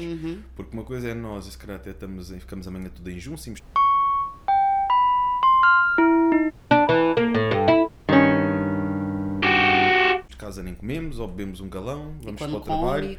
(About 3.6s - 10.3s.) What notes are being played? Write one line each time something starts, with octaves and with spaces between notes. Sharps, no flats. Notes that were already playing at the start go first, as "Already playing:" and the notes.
C#6
G5
B5
C6
F6
E4
D#4
D4
E3
A#3
A2
G2
E4
G2 D#3 C#4
F#4 G4